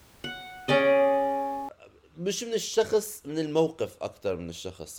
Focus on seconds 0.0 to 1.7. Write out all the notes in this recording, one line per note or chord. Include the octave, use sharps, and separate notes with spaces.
F#5
C#4 G#4 D5 D#5